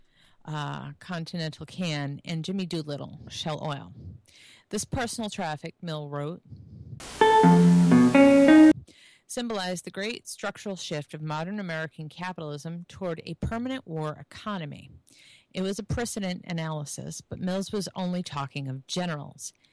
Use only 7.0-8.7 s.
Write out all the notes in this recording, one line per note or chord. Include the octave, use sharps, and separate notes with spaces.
A4
F2
B2
C#4
D#4